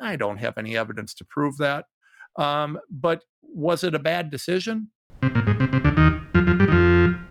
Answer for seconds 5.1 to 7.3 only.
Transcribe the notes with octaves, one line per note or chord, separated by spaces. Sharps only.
C3
A#2
G#2
C3
C3
D2 D3
D#2 D#3
F2 F3
F2 F3
G2 G3
D#3
F2 F3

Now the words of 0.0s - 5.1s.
I don't have any evidence to prove that. Um, but was it a bad decision?